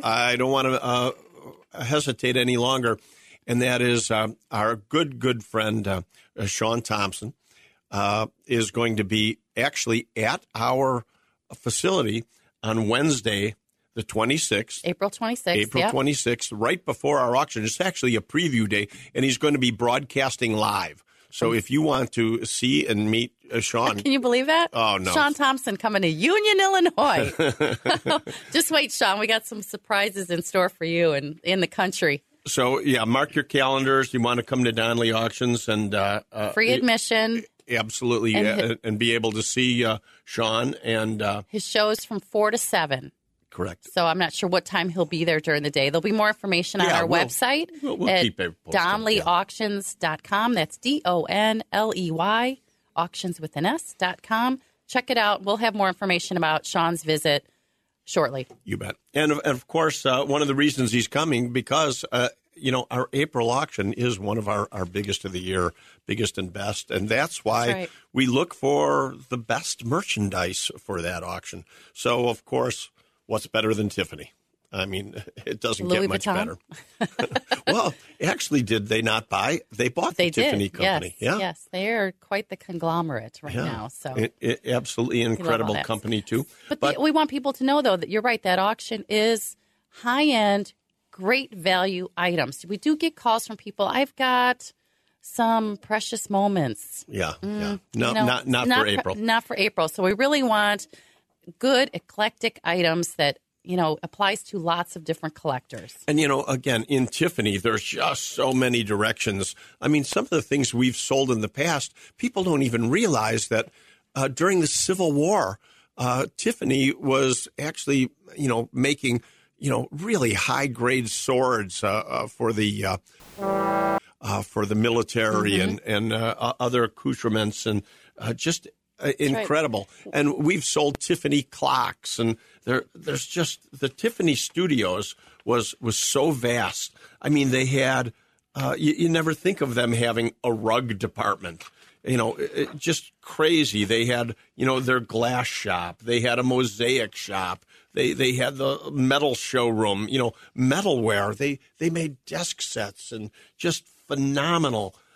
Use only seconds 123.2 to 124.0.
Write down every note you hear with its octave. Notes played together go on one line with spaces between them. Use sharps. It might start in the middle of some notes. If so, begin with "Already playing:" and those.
A2 E3 G3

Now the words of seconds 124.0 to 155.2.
uh, for the military and and uh, other accoutrements and uh, just. Uh, incredible, and we've sold Tiffany clocks, and there, there's just the Tiffany Studios was was so vast. I mean, they had uh, you, you never think of them having a rug department, you know, it, it- just crazy. They had, you know, their glass shop. They had a mosaic shop. They they had the metal showroom. You know, metalware. They they made desk sets and just phenomenal.